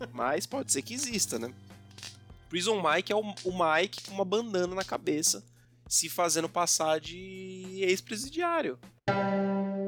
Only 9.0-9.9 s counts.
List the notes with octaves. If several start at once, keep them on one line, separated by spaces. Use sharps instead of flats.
G3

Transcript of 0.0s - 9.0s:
Mas pode ser que exista, né? Prison Mike é o, o Mike com uma bandana na cabeça, se fazendo passar de ex-presidiário.